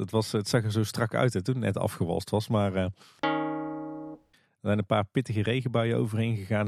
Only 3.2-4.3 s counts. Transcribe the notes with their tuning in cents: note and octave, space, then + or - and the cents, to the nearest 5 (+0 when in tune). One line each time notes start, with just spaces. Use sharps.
D#3 +0 C#4 +0